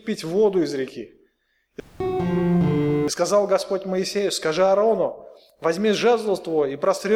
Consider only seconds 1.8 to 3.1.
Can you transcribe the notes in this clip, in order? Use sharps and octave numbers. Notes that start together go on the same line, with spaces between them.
F#4
F3
D3